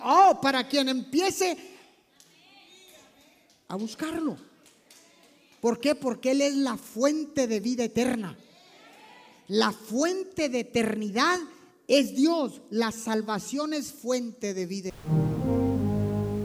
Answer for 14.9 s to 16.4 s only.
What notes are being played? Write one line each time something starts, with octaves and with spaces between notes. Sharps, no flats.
C2 A#2 D#3
G1 A#3 C4
G#1 G#3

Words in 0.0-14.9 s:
oh, para quien empiece a buscarlo. ¿Por qué? Porque Él es la fuente de vida eterna. La fuente de eternidad es Dios. La salvación es fuente de vida